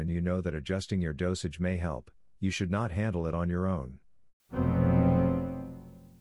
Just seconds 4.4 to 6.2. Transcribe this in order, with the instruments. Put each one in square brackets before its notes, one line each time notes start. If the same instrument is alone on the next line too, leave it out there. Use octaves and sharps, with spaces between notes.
[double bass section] F1 B1 F2 F#3 B3 C4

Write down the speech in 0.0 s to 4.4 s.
and you know that adjusting your dosage may help, you should not handle it on your own.